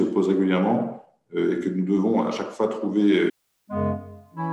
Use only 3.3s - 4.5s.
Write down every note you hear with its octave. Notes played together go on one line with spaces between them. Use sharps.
F#2 C#3 G#3 B3
E3 C#4 E4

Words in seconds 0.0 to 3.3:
pose régulièrement euh, et que nous devons à chaque fois trouver